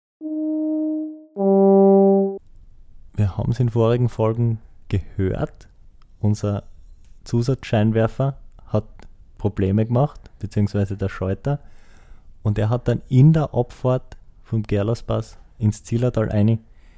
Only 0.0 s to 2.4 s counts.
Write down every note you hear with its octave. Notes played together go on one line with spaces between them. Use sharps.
D#4
G3